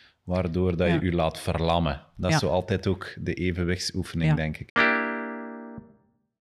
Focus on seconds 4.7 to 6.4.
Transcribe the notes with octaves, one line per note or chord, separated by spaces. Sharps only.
A#3 D4 E4 G4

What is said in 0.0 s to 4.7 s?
waardoor dat je Ja. je laat verlammen. Dat is zo altijd ook de evenwichtsoefening, Ja. denk ik.